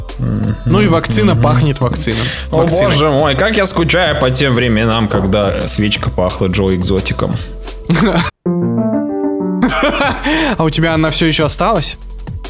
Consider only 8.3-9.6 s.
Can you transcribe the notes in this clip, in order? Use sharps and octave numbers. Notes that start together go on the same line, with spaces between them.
F3
A#2
A3
D4
G4
D4
F#3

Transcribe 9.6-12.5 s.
А у тебя она все еще осталась?